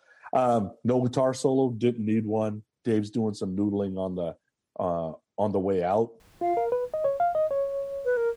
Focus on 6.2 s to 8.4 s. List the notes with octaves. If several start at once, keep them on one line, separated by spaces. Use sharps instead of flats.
F4 F5
A#4
B4
D#5
C#5
F5
D#5
C#5
B4
A#4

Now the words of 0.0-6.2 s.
Um, no guitar solo, didn't need one. Dave's doing some noodling on the uh, on the way out,